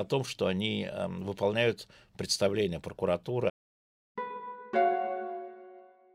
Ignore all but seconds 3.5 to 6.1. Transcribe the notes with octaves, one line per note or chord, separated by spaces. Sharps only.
B4
F#4 C#5 F5 F#5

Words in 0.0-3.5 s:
о том, что они эм, выполняют представление прокуратуры